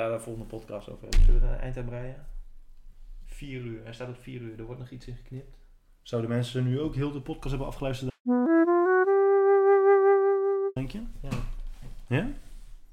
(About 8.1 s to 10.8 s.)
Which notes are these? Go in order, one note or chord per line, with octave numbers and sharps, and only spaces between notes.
B3
E4
F4
F#4
G4